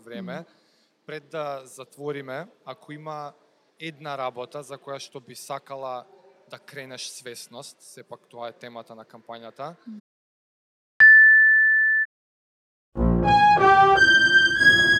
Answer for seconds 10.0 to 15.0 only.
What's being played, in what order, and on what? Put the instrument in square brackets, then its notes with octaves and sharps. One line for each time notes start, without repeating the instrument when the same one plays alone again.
[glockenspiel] A6
[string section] A#1
G#5
G4
G6
G#6